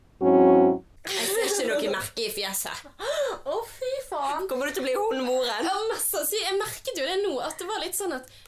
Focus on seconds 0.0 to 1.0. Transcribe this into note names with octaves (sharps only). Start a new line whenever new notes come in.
G#2 F#3 C4 C#4 E4 F#4